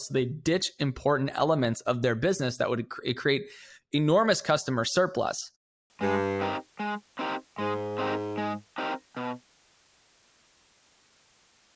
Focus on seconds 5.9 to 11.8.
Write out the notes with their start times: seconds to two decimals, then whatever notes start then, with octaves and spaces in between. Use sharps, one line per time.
6.01 G2 G#3
6.41 C4 D#4 G4 A#4
6.80 G#3
7.19 C4 D#4 G4 A#4
7.58 G#2 G#3
7.99 C4 D#4 G4 A#4
8.38 G#3
8.78 C4 D#4 G4 A#4
9.17 B2